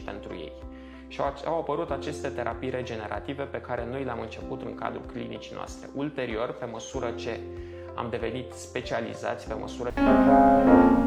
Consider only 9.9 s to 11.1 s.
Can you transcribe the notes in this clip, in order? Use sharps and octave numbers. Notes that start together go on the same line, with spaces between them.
C#4
C3 G#3 C4
C#3
C4
F2 A#3 C#4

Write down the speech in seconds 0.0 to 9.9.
pentru ei. Și au, au apărut aceste terapii regenerative pe care noi le-am început în cadrul clinicii noastre. Ulterior, pe măsură ce am devenit specializați, pe măsură